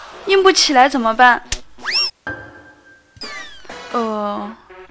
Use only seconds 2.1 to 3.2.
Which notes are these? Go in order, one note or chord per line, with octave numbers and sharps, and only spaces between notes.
G6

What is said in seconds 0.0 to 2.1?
硬不起来怎么办？